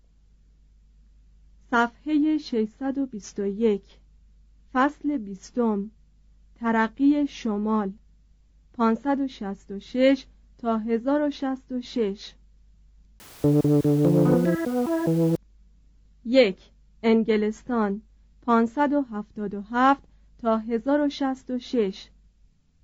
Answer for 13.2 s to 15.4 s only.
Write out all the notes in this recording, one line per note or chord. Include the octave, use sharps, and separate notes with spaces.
D3
D3
D3
F3
B3
E4
B3
E4
E3